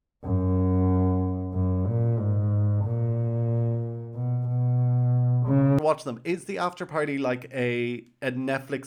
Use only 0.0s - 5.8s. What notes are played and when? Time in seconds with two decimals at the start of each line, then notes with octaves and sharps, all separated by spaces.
0.24 F#2
1.54 F#2
1.87 A#2
2.19 G#2
2.85 A#2
4.15 B2
4.49 B2
5.46 C#3